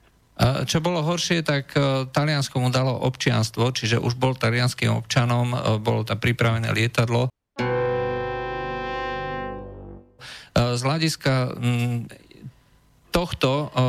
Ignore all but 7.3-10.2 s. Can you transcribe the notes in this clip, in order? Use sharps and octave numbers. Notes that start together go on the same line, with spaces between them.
G1 B2 C4